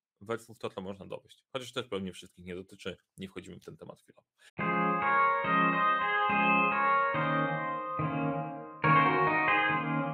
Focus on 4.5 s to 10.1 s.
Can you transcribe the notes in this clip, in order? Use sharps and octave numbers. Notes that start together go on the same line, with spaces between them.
F3 G#3 C#4 G#4 C5
A#4 C#5
F3 G#3 C#4 C5 D#5
C5 D#5
G#4 C5
F3 G#3 C#4 G#4 C5
A#4 C#5
D#3 A#3 C#4 C5 D#5
D#3 A#3 C#4
D#3 A#3 C#4 A#4 C#5
C5
F#4 A#4
D#4
G#4 C5
D#3 A#3 C#4